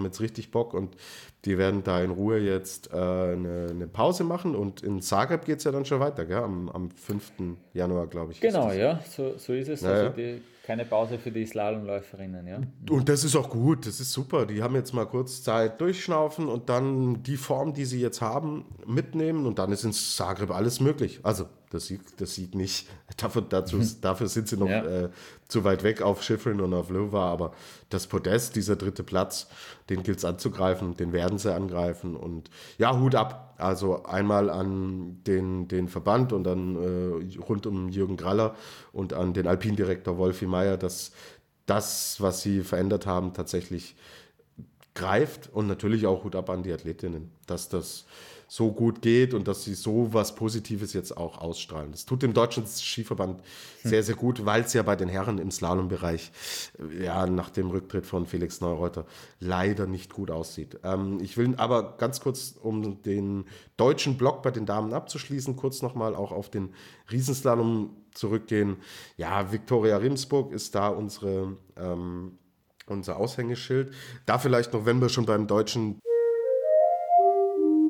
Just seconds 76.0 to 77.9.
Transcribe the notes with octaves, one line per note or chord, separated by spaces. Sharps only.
A#4
C5
D#5
F5
G4
D#4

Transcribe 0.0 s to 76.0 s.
jetzt richtig Bock und die werden da in Ruhe jetzt äh, eine, eine, Pause machen und in Zagreb geht es ja dann schon weiter, gell? Am, am 5. Januar, glaube ich. Genau, ja, so, so ist es. Naja. Also die, keine Pause für die Slalomläuferinnen, ja. Und das ist auch gut, das ist super. Die haben jetzt mal kurz Zeit durchschnaufen und dann die Form, die sie jetzt haben, mitnehmen und dann ist in Zagreb alles möglich. Also, das sieht, das sieht nicht, dafür, dazu, dafür sind sie noch ja. äh, zu weit weg auf Schiffeln und auf Löwa, aber das Podest, dieser dritte Platz, den gilt es anzugreifen, den werden sie angreifen und ja, Hut ab. Also einmal an den, den Verband und dann äh, rund um Jürgen Graller und an den Alpindirektor Wolfi Meier, dass das, was sie verändert haben, tatsächlich greift und natürlich auch Hut ab an die Athletinnen, dass das so gut geht und dass sie so was Positives jetzt auch ausstrahlen. Das tut dem deutschen Skiverband sehr, sehr gut, weil es ja bei den Herren im Slalombereich äh, ja nach dem Rücktritt von Felix Neureuter leider nicht gut aussieht. Ähm, ich will aber ganz kurz, um den deutschen Block bei den Damen abzuschließen, kurz nochmal auch auf den Riesenslalom zurückgehen. Ja, Viktoria Rimsburg ist da unsere ähm, unser Aushängeschild. Da vielleicht noch, wenn wir schon beim deutschen